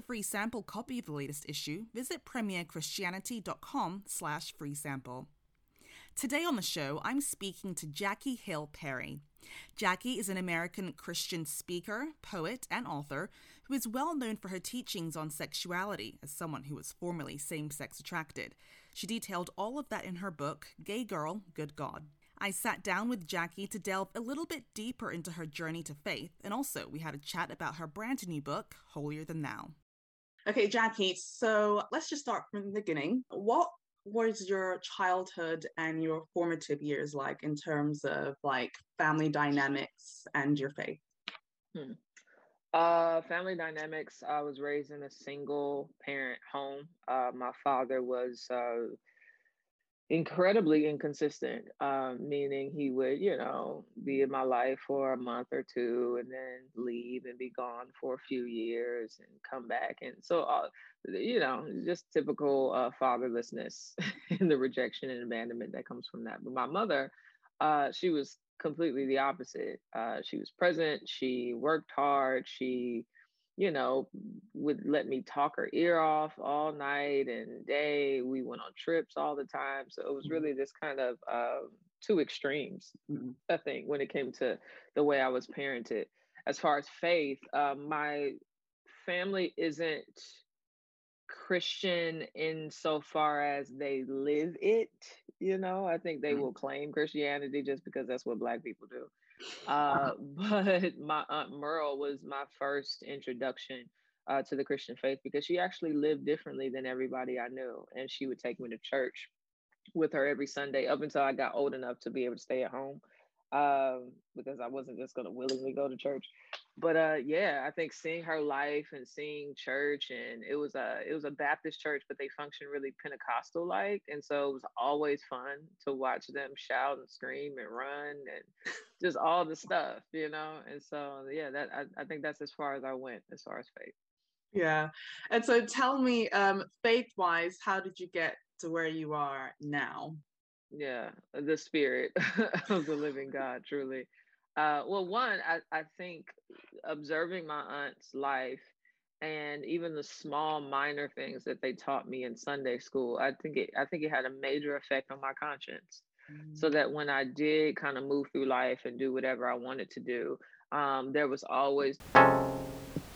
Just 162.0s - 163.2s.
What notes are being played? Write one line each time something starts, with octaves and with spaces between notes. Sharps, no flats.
C3 F3 G#3 C#4 A4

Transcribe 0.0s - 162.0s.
free sample copy of the latest issue, visit premierchristianity.com slash free sample. Today on the show, I'm speaking to Jackie Hill Perry. Jackie is an American Christian speaker, poet, and author who is well known for her teachings on sexuality as someone who was formerly same sex attracted. She detailed all of that in her book, Gay Girl, Good God. I sat down with Jackie to delve a little bit deeper into her journey to faith, and also we had a chat about her brand new book, Holier Than Thou. Okay, Jackie, so let's just start from the beginning. What was your childhood and your formative years like in terms of like family dynamics and your faith? Hmm. Uh, family dynamics. I was raised in a single parent home. Uh, my father was uh, incredibly inconsistent, um, meaning he would, you know, be in my life for a month or two and then leave and be gone for a few years and come back. And so, uh, you know, just typical uh, fatherlessness and the rejection and abandonment that comes from that. But my mother, uh, she was completely the opposite. Uh, she was present, she worked hard, she you know, would let me talk her ear off all night and day. We went on trips all the time. So it was mm-hmm. really this kind of uh, two extremes, mm-hmm. I think, when it came to the way I was parented. As far as faith, uh, my family isn't Christian in so far as they live it. You know, I think they mm-hmm. will claim Christianity just because that's what Black people do. Uh, but my aunt Merle was my first introduction uh, to the Christian faith because she actually lived differently than everybody I knew, and she would take me to church with her every Sunday up until I got old enough to be able to stay at home um, because I wasn't just going to willingly go to church. But uh yeah i think seeing her life and seeing church and it was a it was a baptist church but they function really pentecostal like and so it was always fun to watch them shout and scream and run and just all the stuff you know? And so yeah that I, I think that's as far as i went as far as faith. Yeah. And so tell me um faith wise how did you get to where you are now yeah the spirit of the living god truly uh, well, one, I, I think observing my aunt's life and even the small minor things that they taught me in Sunday school, I think it I think it had a major effect on my conscience. Mm-hmm. So that when I did kind of move through life and do whatever I wanted to do, um, there was always